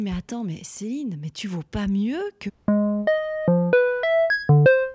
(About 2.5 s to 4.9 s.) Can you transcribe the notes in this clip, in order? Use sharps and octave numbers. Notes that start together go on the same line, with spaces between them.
G#3
D#5
F3
B4
E5
G#6
D3
C5